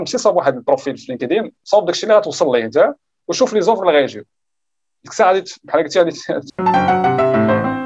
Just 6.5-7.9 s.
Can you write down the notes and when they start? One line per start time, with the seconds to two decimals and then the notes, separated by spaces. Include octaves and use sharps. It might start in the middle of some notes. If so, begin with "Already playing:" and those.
6.59 F#3
6.66 A5
6.74 F#1 G5
6.88 F#3 F#5
7.04 C3 F#5
7.18 C3 E5
7.34 A2 E5
7.48 A1 C5
7.64 C4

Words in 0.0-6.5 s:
c'est صاب واحد ال profil في LinkedIn صاب داكشي اللي غتوصل ليه انت وشوف les offres اللي غيجيو. ديك الساعة غادي بحال قلتي غادي